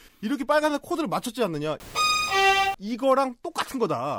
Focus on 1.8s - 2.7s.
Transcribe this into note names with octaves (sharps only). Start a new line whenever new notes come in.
D#6
G4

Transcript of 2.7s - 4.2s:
이거랑 똑같은 거다.